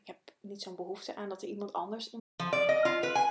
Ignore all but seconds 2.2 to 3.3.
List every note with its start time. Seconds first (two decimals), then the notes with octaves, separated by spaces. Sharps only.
2.39 F3
2.53 D5
2.69 D#5
2.85 F4
3.03 B4
3.15 G#5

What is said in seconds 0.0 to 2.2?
ik heb niet zo'n behoefte aan dat er iemand anders in